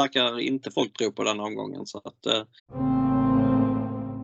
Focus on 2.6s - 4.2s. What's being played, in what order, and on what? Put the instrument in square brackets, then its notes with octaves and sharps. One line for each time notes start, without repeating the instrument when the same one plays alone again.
[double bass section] A1 A2 C#3 A#3 C4